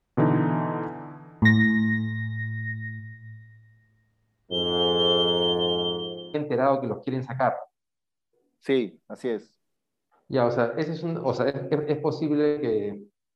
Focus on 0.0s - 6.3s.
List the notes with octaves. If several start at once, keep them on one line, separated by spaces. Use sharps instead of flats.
B2 D3 E3 D#4
A2 A#6
F2 G#2 G7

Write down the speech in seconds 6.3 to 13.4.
enterado que los quieren sacar. Sí, así es. Ya, o sea, ese es, un, o sea, es, posible que